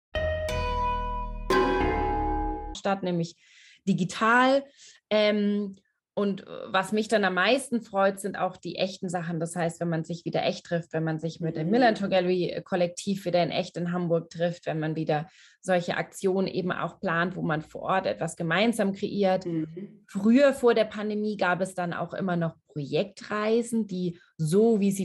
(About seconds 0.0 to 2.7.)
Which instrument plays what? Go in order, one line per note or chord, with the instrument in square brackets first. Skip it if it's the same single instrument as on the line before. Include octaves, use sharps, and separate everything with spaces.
[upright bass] E2 [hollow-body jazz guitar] D#5
[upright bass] D#1 [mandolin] B4
[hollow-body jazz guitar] C2 C4 C#4 [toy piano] F#4 [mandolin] B4 G#5 G6
[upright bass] D1 [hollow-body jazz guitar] D#4 A4 F5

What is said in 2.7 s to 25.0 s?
statt, nämlich digital. Ähm, und äh, was mich dann am meisten freut, sind auch die echten Sachen. Das heißt, wenn man sich wieder echt trifft, wenn man sich mit dem Millantor Gallery äh, Kollektiv wieder in echt in Hamburg trifft, wenn man wieder solche Aktionen eben auch plant, wo man vor Ort etwas gemeinsam kreiert. Mhm. Früher vor der Pandemie gab es dann auch immer noch Projektreisen, die so wie sie